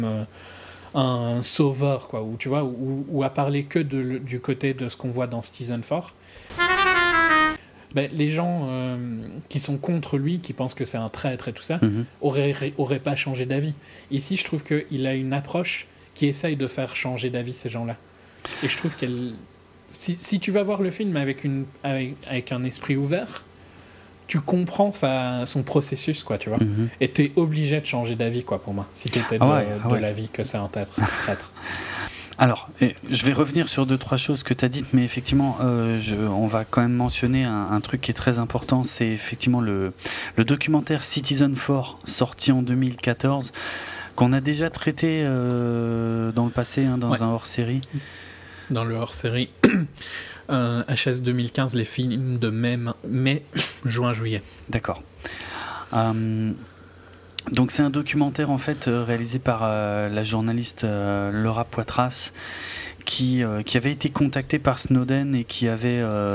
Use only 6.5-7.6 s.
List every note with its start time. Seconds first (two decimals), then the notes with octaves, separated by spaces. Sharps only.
6.59 F4
6.68 F#4
6.77 G4
6.85 F#4
6.94 F4
7.12 E4
7.29 D#4